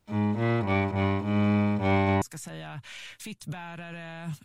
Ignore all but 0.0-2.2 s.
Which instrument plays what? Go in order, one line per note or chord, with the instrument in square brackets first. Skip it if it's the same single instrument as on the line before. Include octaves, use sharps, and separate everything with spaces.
[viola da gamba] G#2
A#2
G2
G2
G#2
G2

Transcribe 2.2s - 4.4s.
ska säga fittbärare,